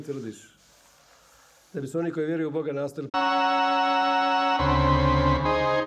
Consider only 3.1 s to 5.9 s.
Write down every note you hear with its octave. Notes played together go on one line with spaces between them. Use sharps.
C#4 F#5 A#5 E6
D2 C#3 C4 B5
D#4 G#4 C5